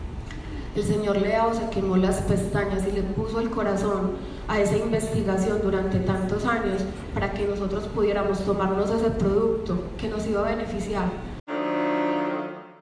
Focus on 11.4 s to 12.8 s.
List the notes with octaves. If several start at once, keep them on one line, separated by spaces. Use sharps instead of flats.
D#3 F3 F#3 A3 D4